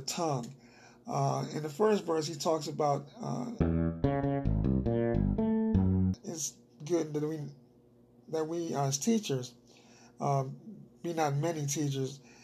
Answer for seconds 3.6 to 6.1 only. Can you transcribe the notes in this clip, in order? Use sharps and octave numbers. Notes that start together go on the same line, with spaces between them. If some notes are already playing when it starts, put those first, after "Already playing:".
E2
C#3
C#3
G#1
C2
A#2
G1
A3
F#2